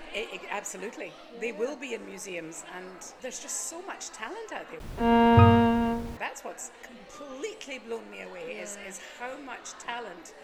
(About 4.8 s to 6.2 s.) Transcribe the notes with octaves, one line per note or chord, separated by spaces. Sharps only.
A#3
G2 A#2 D#6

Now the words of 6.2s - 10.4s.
That's what's completely blown me away is, is how much talent.